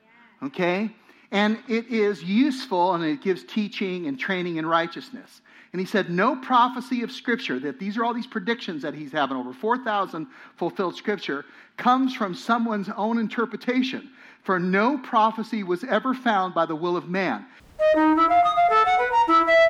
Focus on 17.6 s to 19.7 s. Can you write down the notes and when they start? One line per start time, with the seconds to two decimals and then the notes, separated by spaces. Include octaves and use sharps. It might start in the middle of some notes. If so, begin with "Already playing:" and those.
17.79 D#5
17.95 D#4
18.16 E4
18.29 F5
18.44 D#6
18.56 F5
18.69 A4
18.85 F#5
18.98 B4
19.11 A#5
19.27 E4
19.46 E5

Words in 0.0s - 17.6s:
Okay? and it is useful and it gives teaching and training in righteousness. And he said, No prophecy of Scripture, that these are all these predictions that he's having, over 4,000 fulfilled Scripture, comes from someone's own interpretation. For no prophecy was ever found by the will of man.